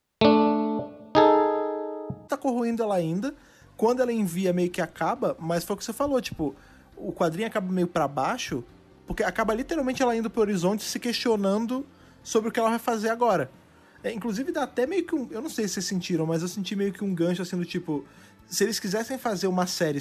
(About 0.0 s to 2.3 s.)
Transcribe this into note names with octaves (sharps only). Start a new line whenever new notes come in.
A3 D4
D#4 G#4 A4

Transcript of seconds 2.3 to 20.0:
tá corroendo ela ainda. Quando ela envia, meio que acaba, mas foi o que você falou, tipo, o quadrinho acaba meio pra baixo, porque acaba literalmente ela indo pro horizonte se questionando sobre o que ela vai fazer agora. É, inclusive dá até meio que um. Eu não sei se vocês sentiram, mas eu senti meio que um gancho assim do tipo. Se eles quisessem fazer uma série